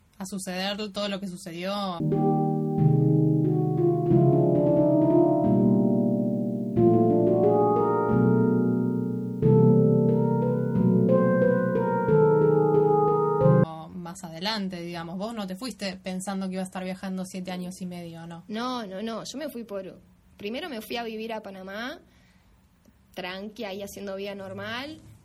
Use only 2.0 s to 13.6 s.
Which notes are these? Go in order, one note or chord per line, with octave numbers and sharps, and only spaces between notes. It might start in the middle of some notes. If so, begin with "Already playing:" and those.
Already playing: D#3 G3 A#3
G4
C3 D#3 G#3
F#4
F4
F4
C#3 F3 G#3 E4
D4
D4
E4
D#4
E4
F4
B2 G3 A#3
A#2 F3 A3 F4
E4
D4
F#4
G#4
A#4
B2 F#3 A3
C3 E3 G3 A#3 A4
A#4
B4
B2 F#3 A3
C5
B4
A#4
D#3 G#3 A4
G#4
G#4
A#4
C3 D#3 F#3 C5